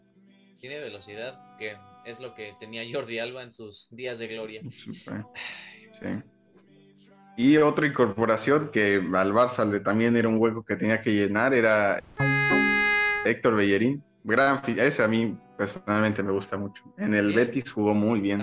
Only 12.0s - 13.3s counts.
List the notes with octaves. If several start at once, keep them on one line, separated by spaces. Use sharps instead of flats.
C#3 G#4
G#3 C#4 F#4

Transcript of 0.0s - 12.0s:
Tiene velocidad, que es lo que tenía Jordi Alba en sus días de gloria. Sí. Y otra incorporación que al Barça también era un hueco que tenía que llenar era